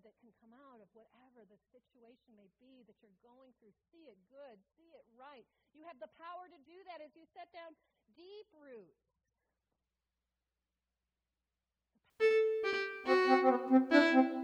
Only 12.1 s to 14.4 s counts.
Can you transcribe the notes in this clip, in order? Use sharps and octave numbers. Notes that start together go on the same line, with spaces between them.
A4
G4
C4 F#4
C4
C4
B3
C4
D4 E4
C4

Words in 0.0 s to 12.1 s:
that can come out of whatever the situation may be that you're going through. See it good, see it right. You have the power to do that as you set down deep roots The